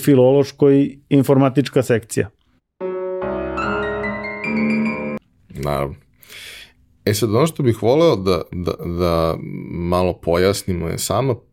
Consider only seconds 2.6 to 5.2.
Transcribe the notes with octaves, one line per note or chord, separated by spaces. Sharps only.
F#3
C2
E6
G#2 F6
A#6
G#2 B6
C7
D2 D7
C#7
D7
D2 D7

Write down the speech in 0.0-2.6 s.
filološkoj informatička sekcija.